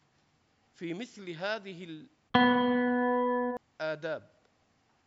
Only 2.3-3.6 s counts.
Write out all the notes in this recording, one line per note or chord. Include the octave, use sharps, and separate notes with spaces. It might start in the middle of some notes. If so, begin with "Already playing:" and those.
B3